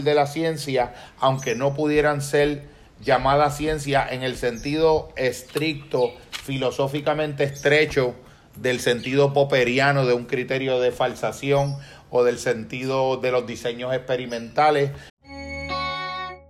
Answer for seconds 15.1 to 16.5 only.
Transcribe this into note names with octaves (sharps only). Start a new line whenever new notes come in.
D#2 C#4 C#7
F#4